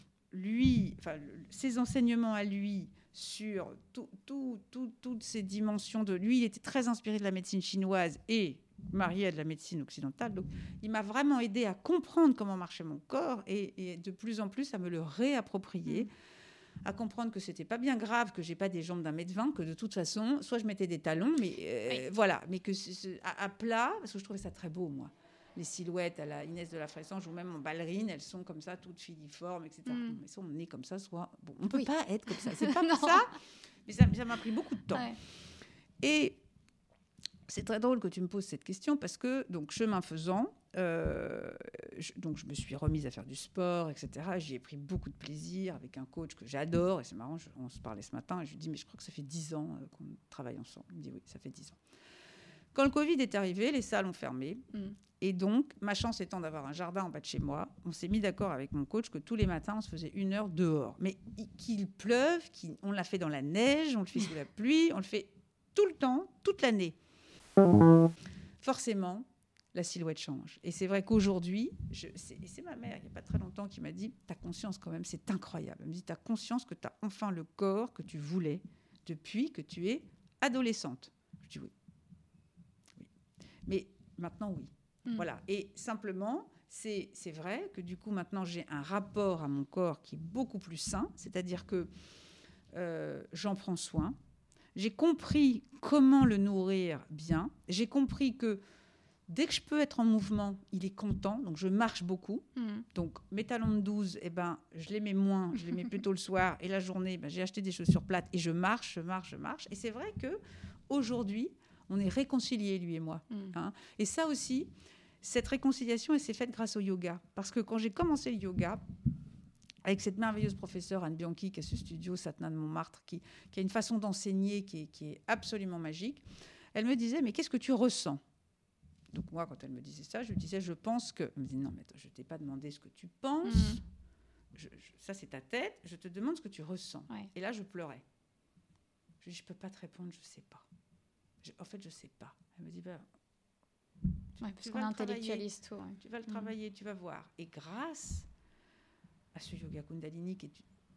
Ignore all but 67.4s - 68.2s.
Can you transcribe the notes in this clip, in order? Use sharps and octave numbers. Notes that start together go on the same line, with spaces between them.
G3
F3
G#2
E3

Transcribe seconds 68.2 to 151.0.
Forcément, la silhouette change. Et c'est vrai qu'aujourd'hui, c'est ma mère, il n'y a pas très longtemps, qui m'a dit, ta conscience quand même, c'est incroyable. Elle me dit, tu as conscience que tu as enfin le corps que tu voulais depuis que tu es adolescente. Je dis oui. Mais maintenant, oui. Mm. Voilà. Et simplement, c'est vrai que du coup, maintenant, j'ai un rapport à mon corps qui est beaucoup plus sain, c'est-à-dire que euh, j'en prends soin. J'ai compris comment le nourrir bien. J'ai compris que dès que je peux être en mouvement, il est content. Donc, je marche beaucoup. Mm. Donc, mes talons de 12, eh ben, je les mets moins. Je les mets plutôt le soir. Et la journée, ben, j'ai acheté des chaussures plates et je marche, je marche, je marche. Et c'est vrai que aujourd'hui, on est réconciliés, lui et moi. Mm. hein. Et ça aussi, cette réconciliation, elle s'est faite grâce au yoga. Parce que quand j'ai commencé le yoga, avec cette merveilleuse professeure Anne Bianchi qui a ce studio Satna de Montmartre, qui, qui a une façon d'enseigner qui est, qui est absolument magique, elle me disait, mais qu'est-ce que tu ressens? Donc moi, quand elle me disait ça, je lui disais, je pense que... Elle me dit, non, mais attends, je ne t'ai pas demandé ce que tu penses. Je- je- ça, c'est ta tête. Je te demande ce que tu ressens. Ouais. Et là, je pleurais. Je lui dis, je peux pas te répondre, je sais pas. Je- en fait, je sais pas. Elle me dit, bah, Ouais, parce tu qu'on tout, ouais. tu vas le Mhm. travailler, tu vas voir. Et grâce à ce yoga kundalini qui est,